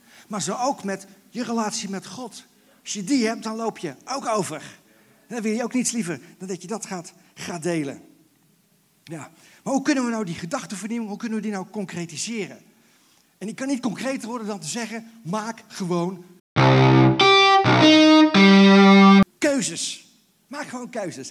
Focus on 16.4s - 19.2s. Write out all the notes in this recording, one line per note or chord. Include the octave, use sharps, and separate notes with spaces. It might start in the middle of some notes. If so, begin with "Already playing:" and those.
C2
G4
B1
D#4
G3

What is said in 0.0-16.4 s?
Maar zo ook met je relatie met God. Als je die hebt, dan loop je ook over. Dan wil je ook niets liever dan dat je dat gaat, gaat delen. Ja, maar hoe kunnen we nou die gedachtenvernieuwing, hoe kunnen we die nou concretiseren? En die kan niet concreter worden dan te zeggen, maak gewoon